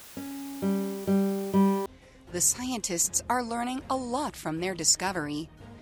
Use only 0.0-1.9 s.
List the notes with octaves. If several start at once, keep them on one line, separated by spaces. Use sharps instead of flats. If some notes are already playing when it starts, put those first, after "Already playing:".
C#4
G3
G3
G3